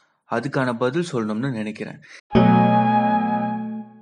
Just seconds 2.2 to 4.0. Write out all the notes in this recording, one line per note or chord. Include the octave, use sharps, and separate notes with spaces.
B2 F#3 A3 G#5